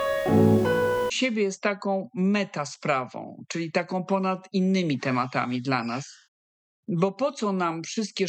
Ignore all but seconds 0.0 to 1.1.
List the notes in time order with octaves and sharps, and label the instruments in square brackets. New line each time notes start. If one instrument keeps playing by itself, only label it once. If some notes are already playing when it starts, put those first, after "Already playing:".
Already playing: [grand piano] C#5 D#5
[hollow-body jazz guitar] G#2 E3 A3 C#4 F#4
[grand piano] B4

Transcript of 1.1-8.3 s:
siebie jest taką metasprawą, czyli taką ponad innymi tematami dla nas. Bo po co nam wszystkie